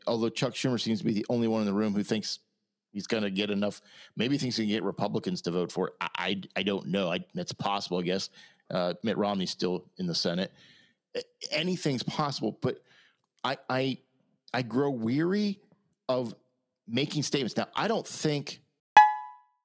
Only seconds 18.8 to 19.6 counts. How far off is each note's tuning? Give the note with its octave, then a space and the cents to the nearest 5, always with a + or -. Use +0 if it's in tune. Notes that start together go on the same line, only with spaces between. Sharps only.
G#5 +40 B5 +0